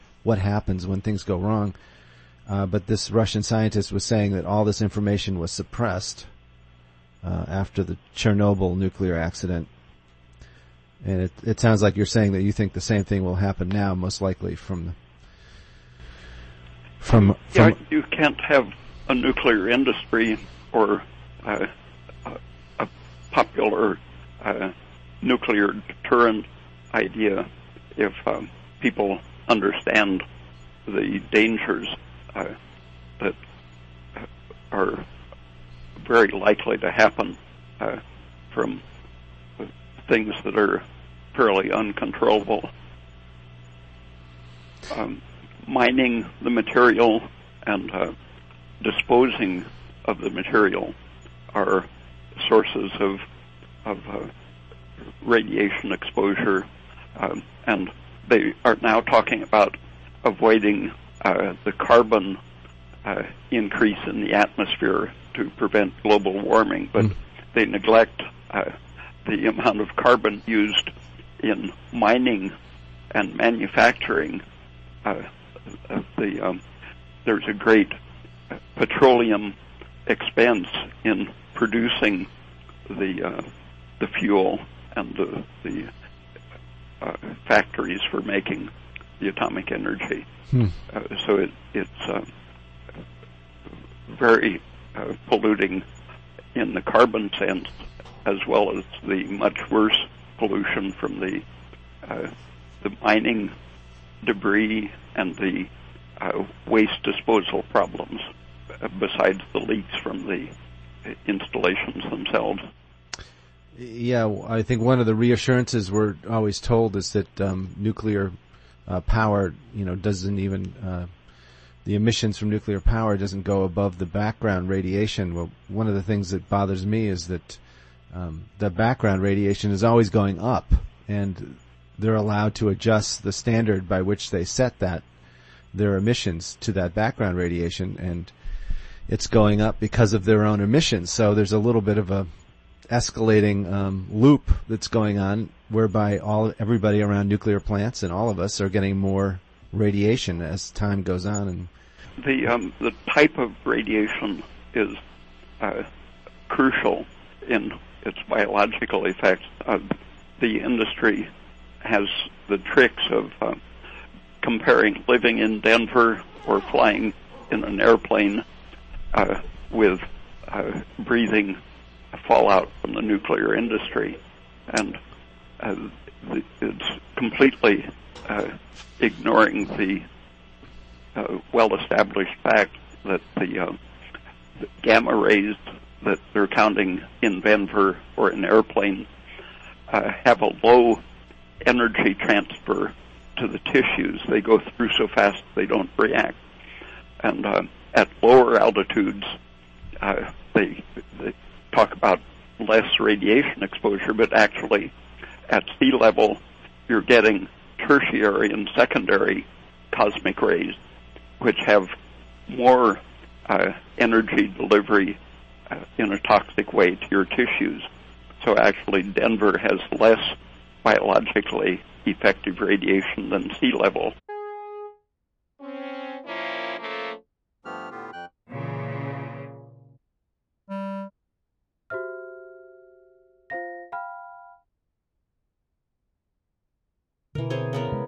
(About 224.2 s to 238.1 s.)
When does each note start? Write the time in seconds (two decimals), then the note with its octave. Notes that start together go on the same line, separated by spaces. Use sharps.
224.29 G#4
225.61 C4 C#4
226.25 A#2 F3 A#3 C#4 E4
226.79 F3 A3 A#3 C#4 A4
227.65 G2 F3 A3 B3 G4 F6
227.91 A2 D3 B3 F4 G4
228.13 F2 G5 F#6
228.50 A#2 C#3 E3
230.70 G3
231.90 F#4 G4 C5 E5 F6
233.50 F4 C5 F5 A#6
233.92 F5 G5 B5 F6
237.35 B2 D3 E3 A#4
237.50 C4 G#4 C#5
237.73 C#3 B3 A#4
237.92 C3 G#3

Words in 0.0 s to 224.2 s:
what happens when things go wrong. But this Russian scientist was saying that all this information was suppressed uh, after the Chernobyl nuclear accident. And it, it sounds like you're saying that you think the same thing will happen now, most likely from from, from yeah, you can't have a nuclear industry or uh, a popular uh, nuclear deterrent idea if um, people understand the dangers uh, that are very likely to happen uh, from things that are fairly uncontrollable. Um, mining the material and uh, disposing of the material are sources of of uh, radiation exposure, um, and they are now talking about avoiding uh, the carbon uh, increase in the atmosphere to prevent global warming, but mm. they neglect uh, the amount of carbon used in mining and manufacturing, uh, the um, there's a great petroleum expense in producing the uh, the fuel and the the uh, factories for making the atomic energy. Hmm. Uh, so it, it's uh, very uh, polluting in the carbon sense, as well as the much worse pollution from the uh, the mining debris and the uh, waste disposal problems, uh, besides the leaks from the installations themselves. Yeah, I think one of the reassurances we're always told is that um, nuclear uh, power, you know, doesn't even uh, the emissions from nuclear power doesn't go above the background radiation. Well, one of the things that bothers me is that um, the background radiation is always going up, and they're allowed to adjust the standard by which they set that their emissions to that background radiation, and it's going up because of their own emissions. So there's a little bit of a escalating um, loop that's going on, whereby all everybody around nuclear plants and all of us are getting more radiation as time goes on. And the um, the type of radiation is uh, crucial in its biological effects. Uh, the industry has the tricks of uh, comparing living in Denver or flying in an airplane uh, with uh, breathing fallout from the nuclear industry, and uh, it's completely uh, ignoring the uh, well-established fact that the, uh, the gamma rays that they're counting in Denver or in airplanes uh, have a low energy transfer to the tissues. They go through so fast they don't react. And uh, at lower altitudes, uh, they, they talk about less radiation exposure, but actually at sea level, you're getting tertiary and secondary cosmic rays, which have more uh, energy delivery in a toxic way to your tissues. So actually, Denver has less biologically effective radiation than sea level.